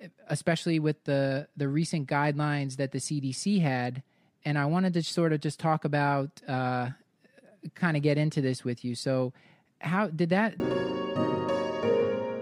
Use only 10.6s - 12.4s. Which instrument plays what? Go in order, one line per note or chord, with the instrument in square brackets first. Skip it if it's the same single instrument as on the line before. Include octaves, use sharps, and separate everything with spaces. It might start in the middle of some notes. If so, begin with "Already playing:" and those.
Already playing: [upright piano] C3 F#3 A#3 D#4 [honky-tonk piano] C#5
[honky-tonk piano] C#5
[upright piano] C3 F#3 A#3 D#4 [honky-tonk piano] D#5
[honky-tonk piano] C#5
[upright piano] A#2 G#3 C4 [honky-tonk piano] A#4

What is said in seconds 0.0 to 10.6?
especially with the the recent guidelines that the CDC had. And I wanted to sort of just talk about, uh, kind of get into this with you. So, how did that?